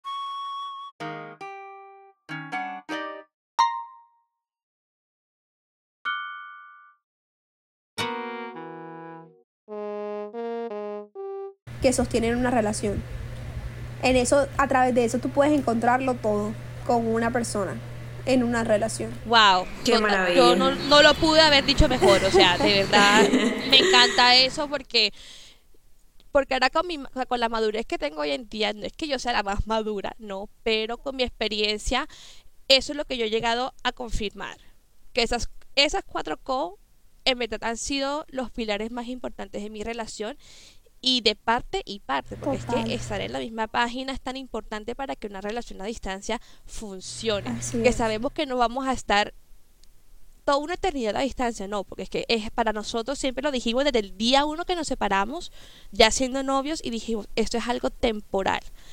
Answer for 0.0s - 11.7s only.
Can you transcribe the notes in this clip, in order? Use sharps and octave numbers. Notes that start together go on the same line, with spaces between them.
C#6
D#3 G#3 A#3
G4
D#3 C#4
G3 C#4 D4 F#5
D#4 G4 C5 D5 D#5
A#5 C6
D6 F6 F#6 C#7 G7
A#3 B3 F#4 A#4
E3
G#3
A#3
G#3
G4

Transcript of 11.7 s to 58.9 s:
que sostienen una relación. En eso, a través de eso tú puedes encontrarlo todo con una persona en una relación. Wow, qué maravilla. Yo no, no, lo pude haber dicho mejor, o sea, de verdad me encanta eso porque porque ahora con, mi, con la madurez que tengo hoy en día, no es que yo sea la más madura, no, pero con mi experiencia, eso es lo que yo he llegado a confirmar, que esas, esas cuatro co en verdad han sido los pilares más importantes de mi relación y de parte y parte, porque es que estar en la misma página es tan importante para que una relación a distancia funcione, que sabemos que no vamos a estar toda una eternidad a distancia, no, porque es que es para nosotros, siempre lo dijimos desde el día uno que nos separamos, ya siendo novios, y dijimos, esto es algo temporal.